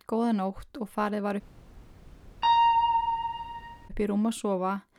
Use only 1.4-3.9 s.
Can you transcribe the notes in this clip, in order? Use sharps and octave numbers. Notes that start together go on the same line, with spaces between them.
A#5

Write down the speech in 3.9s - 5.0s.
upp í rúm að sofa,